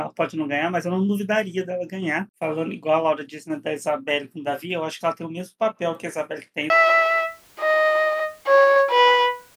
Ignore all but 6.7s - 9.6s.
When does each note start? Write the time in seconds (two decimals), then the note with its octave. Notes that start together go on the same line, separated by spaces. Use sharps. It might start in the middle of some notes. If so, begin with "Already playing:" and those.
Already playing: E5
7.60 D#5
8.47 C#5
8.91 B4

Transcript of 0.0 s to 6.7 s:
ela pode não ganhar, mas eu não duvidaria dela ganhar. Falando igual a Laura disse né, da Isabelle com o Davi, eu acho que ela tem o mesmo papel que a Isabelle tem,